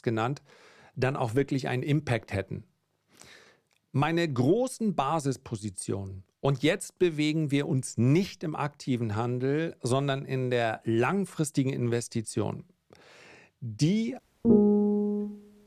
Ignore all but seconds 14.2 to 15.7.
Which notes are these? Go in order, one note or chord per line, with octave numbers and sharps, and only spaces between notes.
A#3
G#3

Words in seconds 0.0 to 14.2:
genannt, dann auch wirklich einen Impact hätten. Meine großen Basispositionen, und jetzt bewegen wir uns nicht im aktiven Handel, sondern in der langfristigen Investition. Die